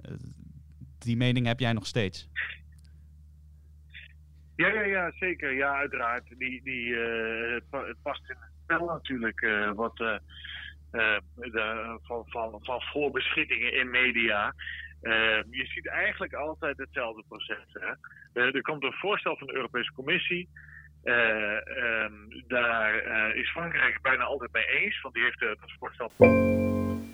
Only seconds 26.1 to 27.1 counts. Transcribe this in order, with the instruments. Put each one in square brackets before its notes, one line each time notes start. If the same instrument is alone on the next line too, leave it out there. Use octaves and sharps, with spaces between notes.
[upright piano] F#1 C5 D7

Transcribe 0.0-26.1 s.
Eh, die mening heb jij nog steeds. Ja, ja, ja, zeker. Ja, uiteraard. Die, die, eh, het, pa- het past in het spel natuurlijk wat de, van, van, van voorbeschittingen in media. Je ziet eigenlijk altijd hetzelfde proces. Hè? Er komt een voorstel van de Europese Commissie. Eh, ehm, daar eh, is Frankrijk het bijna altijd mee eens, want die heeft eh, dat voorstel